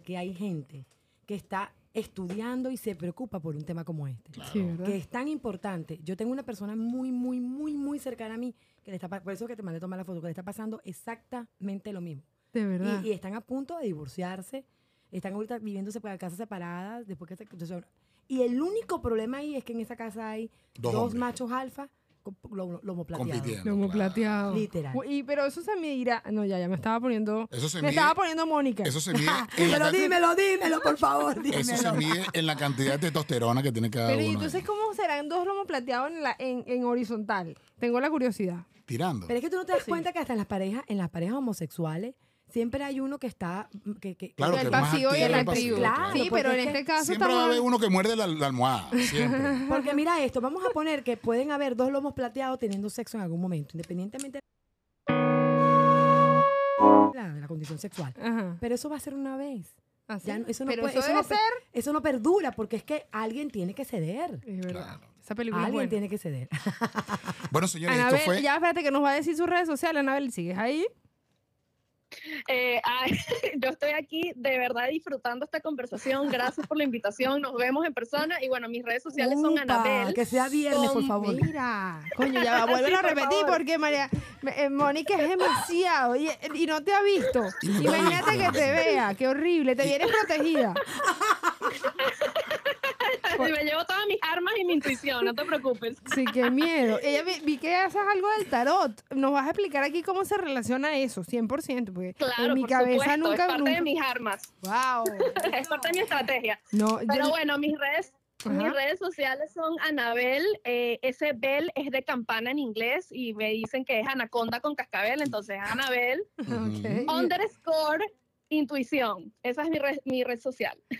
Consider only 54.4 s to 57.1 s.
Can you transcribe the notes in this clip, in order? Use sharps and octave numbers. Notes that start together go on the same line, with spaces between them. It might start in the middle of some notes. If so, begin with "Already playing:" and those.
D#3 B3 C#5
C#6
G#2 C#4 B5